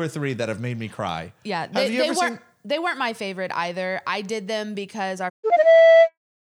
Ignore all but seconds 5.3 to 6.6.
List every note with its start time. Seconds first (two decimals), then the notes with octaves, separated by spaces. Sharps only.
5.44 A4
5.51 F5
5.58 D#5
5.65 E5